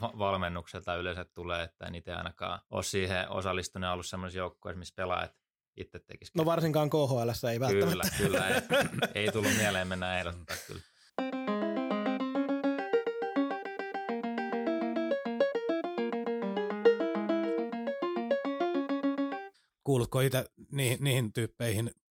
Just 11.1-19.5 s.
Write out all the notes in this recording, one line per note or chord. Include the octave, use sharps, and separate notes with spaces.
C4
C4
G#3
E4
C4
G#3
C4
C4
C#4
C#4
C#4
G4
A#4
A#4
G4
C#4
G4
G4
G4
G4
A#3
A#3
G4
A#3
E4
A#3
E4
C#5
A#3
C#5
A#4
E4
F4
A#3
A#3
A#3
G3
G#4
G#3
A#4
E4
G#3
E4
A#4
A#3
A#3
C#5
F4
A#3
C#5
C#4
F4
C#4
C#4
C#4
C#4
G4